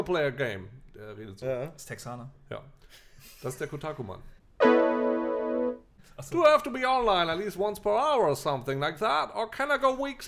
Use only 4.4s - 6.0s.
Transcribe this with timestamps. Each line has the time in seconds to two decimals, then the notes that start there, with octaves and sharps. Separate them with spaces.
4.60 B3 E4 A4 B4 C#5 D#5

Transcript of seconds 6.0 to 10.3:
Achso. Do I have to be online at least once per hour or something like that? Or can I go weeks